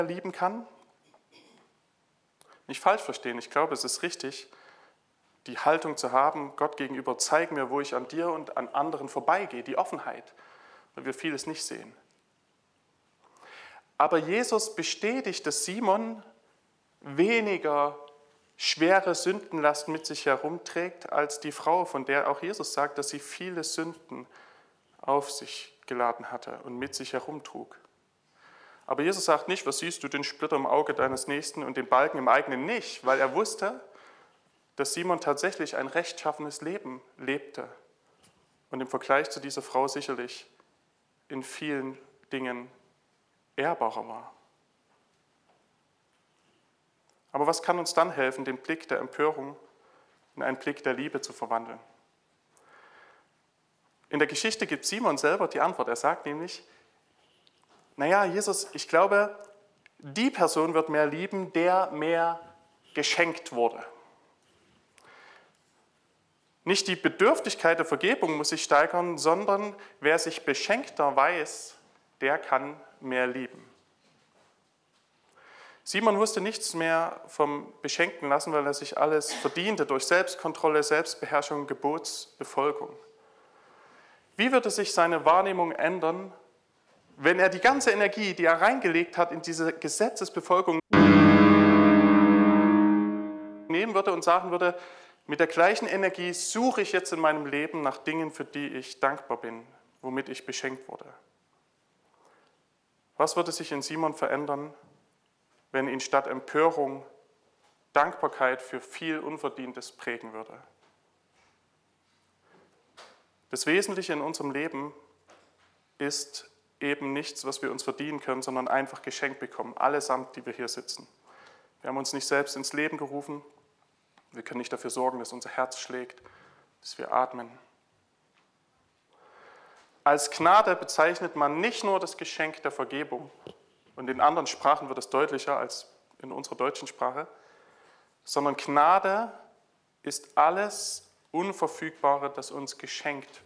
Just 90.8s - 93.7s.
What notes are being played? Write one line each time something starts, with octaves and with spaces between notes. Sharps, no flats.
G2 E3 G#3 D#4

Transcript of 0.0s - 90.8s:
lieben kann? Nicht falsch verstehen, ich glaube, es ist richtig, die Haltung zu haben, Gott gegenüber, zeig mir, wo ich an dir und an anderen vorbeigehe, die Offenheit, weil wir vieles nicht sehen. Aber Jesus bestätigt, dass Simon weniger schwere Sündenlast mit sich herumträgt als die Frau, von der auch Jesus sagt, dass sie viele Sünden auf sich geladen hatte und mit sich herumtrug. Aber Jesus sagt nicht, was siehst du den Splitter im Auge deines Nächsten und den Balken im eigenen nicht, weil er wusste, dass Simon tatsächlich ein rechtschaffenes Leben lebte und im Vergleich zu dieser Frau sicherlich in vielen Dingen ehrbarer war. Aber was kann uns dann helfen, den Blick der Empörung in einen Blick der Liebe zu verwandeln? In der Geschichte gibt Simon selber die Antwort. Er sagt nämlich, naja, Jesus, ich glaube, die Person wird mehr lieben, der mehr geschenkt wurde. Nicht die Bedürftigkeit der Vergebung muss sich steigern, sondern wer sich beschenkter weiß, der kann mehr lieben. Simon wusste nichts mehr vom Beschenken lassen, weil er sich alles verdiente durch Selbstkontrolle, Selbstbeherrschung, Gebotsbefolgung. Wie würde sich seine Wahrnehmung ändern, wenn er die ganze Energie, die er reingelegt hat, in diese Gesetzesbefolgung